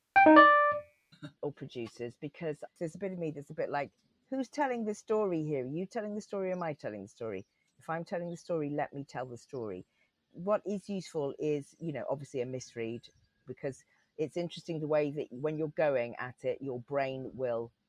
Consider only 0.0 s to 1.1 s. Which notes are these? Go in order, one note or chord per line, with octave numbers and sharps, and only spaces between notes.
G5
D#4
D5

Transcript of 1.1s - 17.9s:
or producers, because there's a bit of me that's a bit like, who's telling the story here? Are you telling the story or am I telling the story? If I'm telling the story, let me tell the story. What is useful is, you know, obviously a misread because it's interesting the way that when you're going at it, your brain will